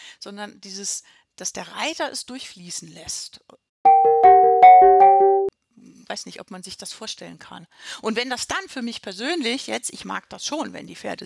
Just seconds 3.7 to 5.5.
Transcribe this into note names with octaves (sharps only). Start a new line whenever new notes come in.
A#4 G5
A#4
G4 F#5
A#4
C#5 F#5
G4
C#5 G5
G4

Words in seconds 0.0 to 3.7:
sondern dieses, dass der Reiter es durchfließen lässt.